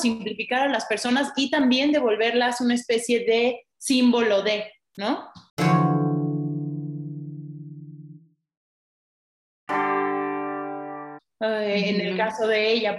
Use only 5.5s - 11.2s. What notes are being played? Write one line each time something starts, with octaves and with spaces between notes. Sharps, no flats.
D3 E3 F3 F#4 C5 C#5
D3 G3 G4 A4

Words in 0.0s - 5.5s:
simplificar a las personas y también de volverlas una especie de símbolo de, ¿no?